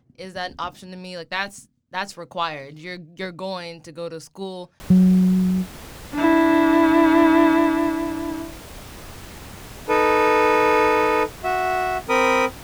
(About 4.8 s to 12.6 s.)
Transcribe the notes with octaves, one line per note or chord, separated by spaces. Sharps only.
F#3
D4 E4
D#4 A4 B4
F#4 E5
C4 A#4 B5 D#6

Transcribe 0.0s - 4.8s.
is that an option to me? Like that's that's required. You're you're going to go to school.